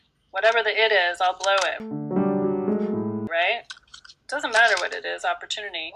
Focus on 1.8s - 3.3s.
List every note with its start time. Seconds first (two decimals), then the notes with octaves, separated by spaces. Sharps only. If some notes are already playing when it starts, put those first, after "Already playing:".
Already playing: A3
1.91 D3
2.11 F#3
2.16 G3 D4
2.42 F#3
2.67 G#3 A3
2.93 A2